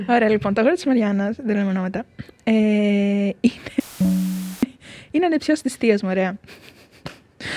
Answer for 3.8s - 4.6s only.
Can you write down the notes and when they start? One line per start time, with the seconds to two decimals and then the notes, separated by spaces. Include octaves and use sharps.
4.00 F#3 D4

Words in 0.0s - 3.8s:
Ωραία, λοιπόν, το αγόρι της Μαριάννας, δεν λέμε ονόματα, ε, είναι,